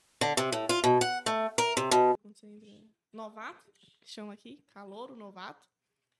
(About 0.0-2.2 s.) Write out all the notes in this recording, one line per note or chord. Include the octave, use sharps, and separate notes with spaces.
D3
C3
A2
F4
B2
F#5
A3
A#4
C3
B2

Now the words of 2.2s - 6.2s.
Quando você entra... Novato, chama aqui. Calouro, novato.